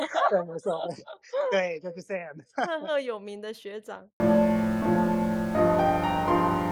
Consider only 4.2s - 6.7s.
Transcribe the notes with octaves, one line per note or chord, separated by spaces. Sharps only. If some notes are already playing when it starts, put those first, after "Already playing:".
Already playing: A2 F3 D5
A2 F3
G2 F3 D#5
G5
A#5
G2 F3 C6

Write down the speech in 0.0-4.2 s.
对，没错，对，就是 Sam，赫赫有名的学长。